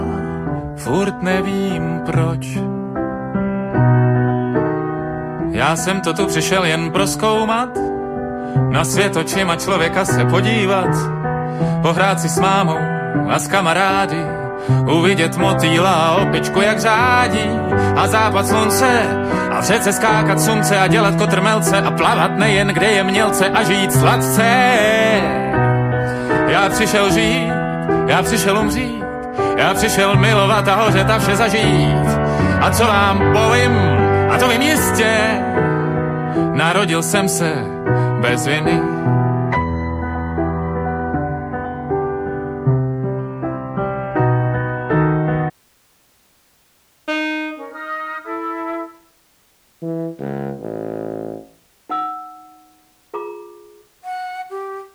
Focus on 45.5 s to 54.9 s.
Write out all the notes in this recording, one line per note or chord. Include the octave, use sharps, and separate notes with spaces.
D#4
C#4 A#4
D#4 D#6 F6
E4 A4
E3
C#2
A1
D#4 F#5 E6
F4 G#4 A#5 D6
F#5
G4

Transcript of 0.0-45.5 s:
furt nevím proč. Já jsem to tu přišel jen proskoumat, na svět očima člověka se podívat, pohrát si s mámou a s kamarády, uvidět motýla a opičku jak řádí a západ slunce a v řece skákat sumce a dělat kotrmelce a plavat nejen kde je mělce a žít sladce. Já přišel žít, já přišel umřít, já přišel milovat a hořet a vše zažít. A co vám povím, a to vím jistě, narodil jsem se bez viny.